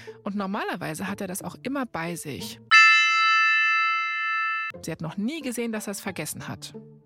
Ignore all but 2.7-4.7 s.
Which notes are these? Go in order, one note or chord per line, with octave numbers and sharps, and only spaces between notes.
E6 A6 C7 E7